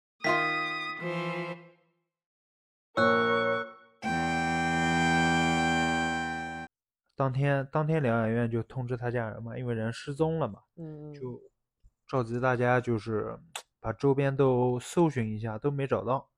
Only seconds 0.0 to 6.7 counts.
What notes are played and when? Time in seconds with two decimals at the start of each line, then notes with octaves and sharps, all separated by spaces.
0.24 D#3 F4 C6 D#6 B6
0.99 E3 F3 C5
2.97 A#1 A#4 C#5 C#6 E6 F#6
4.04 E2 G5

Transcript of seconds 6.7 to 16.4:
当天当天疗养院就通知她家人嘛，因为人失踪了嘛，嗯，就召集大家就是把周边都搜寻一下，都没找到。